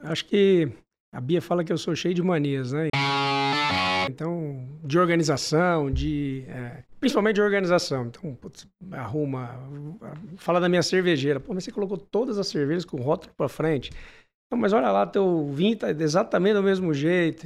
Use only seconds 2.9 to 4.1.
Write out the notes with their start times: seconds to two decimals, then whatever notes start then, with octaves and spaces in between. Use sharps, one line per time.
2.94 C#3
3.52 D4 A4
3.70 F#2 C#4